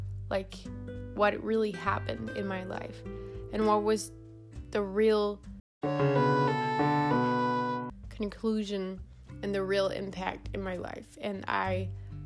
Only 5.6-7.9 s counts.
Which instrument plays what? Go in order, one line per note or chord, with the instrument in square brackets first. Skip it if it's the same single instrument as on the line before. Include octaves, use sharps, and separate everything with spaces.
[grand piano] D3 [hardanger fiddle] C#5
[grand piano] C#3
[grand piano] B2 [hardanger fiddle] B4
[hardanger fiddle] A4
[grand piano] D3
[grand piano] B2 [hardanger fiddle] B4